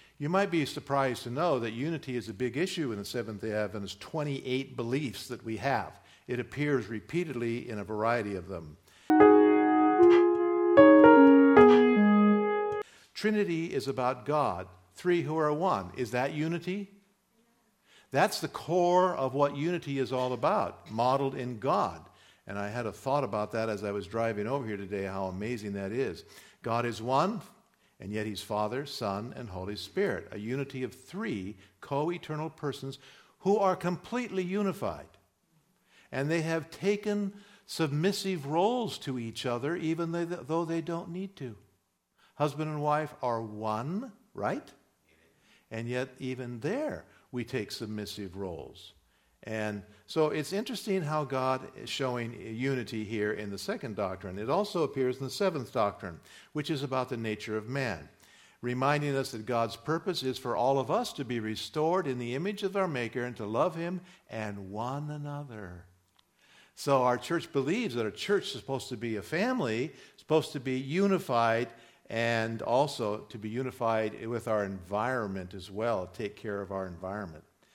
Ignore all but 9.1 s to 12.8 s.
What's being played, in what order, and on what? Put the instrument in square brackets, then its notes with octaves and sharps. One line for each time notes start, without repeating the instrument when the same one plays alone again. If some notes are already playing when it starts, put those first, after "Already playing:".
Already playing: [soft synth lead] D#4 [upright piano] F#4
[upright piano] G#4
[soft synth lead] F4
F4
[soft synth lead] D#4 [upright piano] C#5
[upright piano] A#4
[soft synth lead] C#4
[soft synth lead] B3 [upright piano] G#4
[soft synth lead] G#3